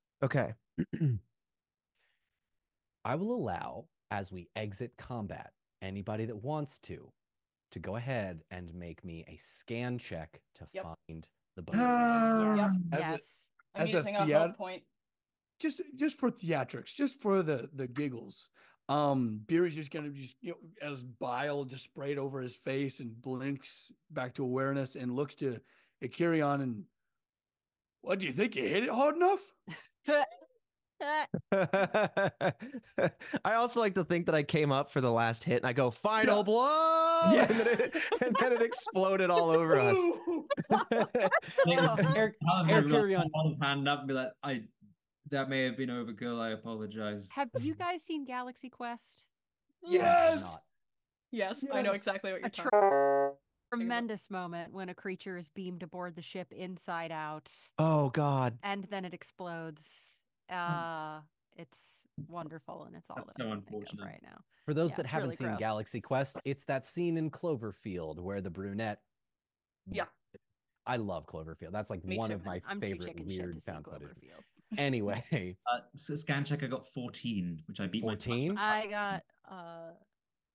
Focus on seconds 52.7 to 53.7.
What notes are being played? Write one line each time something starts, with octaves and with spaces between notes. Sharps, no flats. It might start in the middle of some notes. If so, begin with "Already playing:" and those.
G#3
G3
C#3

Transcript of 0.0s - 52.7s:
Okay. I will allow, as we exit combat, anybody that wants to, to go ahead and make me a scan check to Yep. find the boat. Yes. As yes. I'm As using a theat- hope point. Just just for theatrics, just for the the giggles. Um, Beery's just gonna just you know as bile just sprayed over his face and blinks back to awareness and looks to Erchirion and what do you think? You hit it hard enough? I also like to think that I came up for the last hit and I go final Yeah. blow, Yeah. and, then it, and then it exploded all over us. Ooh. Eric, Eric, have carry on. hand up and be like, I that may have been overkill. I apologize. Have you guys seen Galaxy Quest? Yes. Yes, I know exactly what you're A talking about.